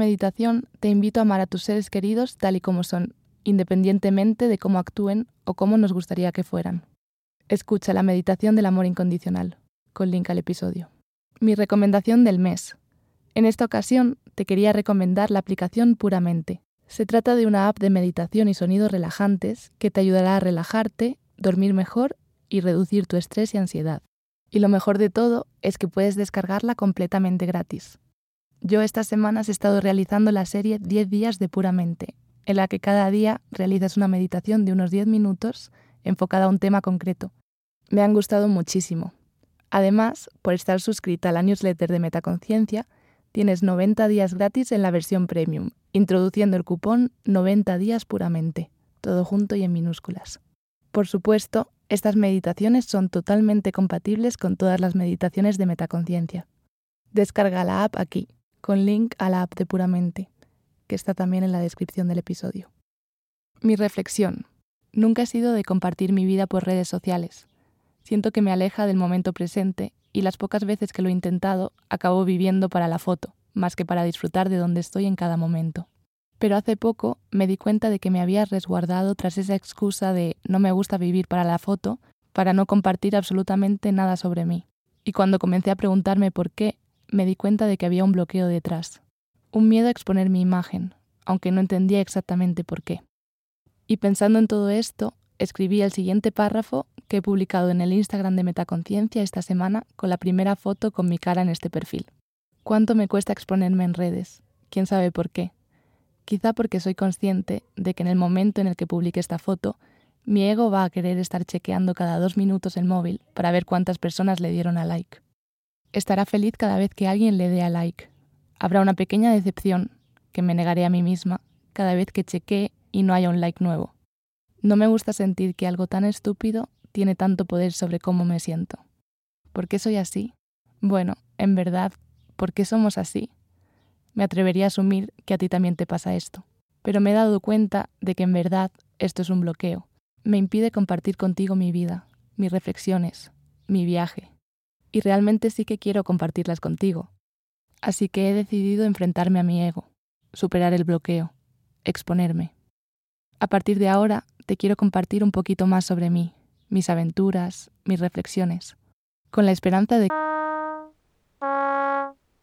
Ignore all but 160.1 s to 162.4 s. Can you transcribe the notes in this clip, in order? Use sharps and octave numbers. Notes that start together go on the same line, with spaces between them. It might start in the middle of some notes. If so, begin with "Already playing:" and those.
Already playing: D#4
C#4